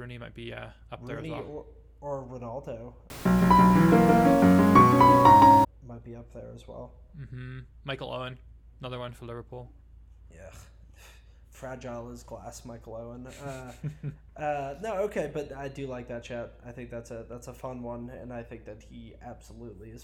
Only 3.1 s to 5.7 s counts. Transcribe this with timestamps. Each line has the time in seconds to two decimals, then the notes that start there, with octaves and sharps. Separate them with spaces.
3.25 B1
3.42 B1
3.50 B5
3.59 B1
3.75 E3
3.92 A#3
4.09 A#3
4.25 C#4
4.42 F#2
4.59 G#3
4.75 B2 C#6
4.92 C#4
5.00 B5
5.09 C#4
5.25 G#2 A#5
5.41 C#4 A#5